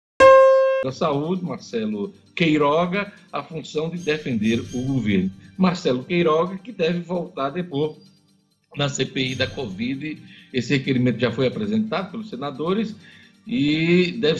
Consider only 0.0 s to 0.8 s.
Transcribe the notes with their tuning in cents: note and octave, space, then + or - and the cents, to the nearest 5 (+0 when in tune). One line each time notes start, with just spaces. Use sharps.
C5 +25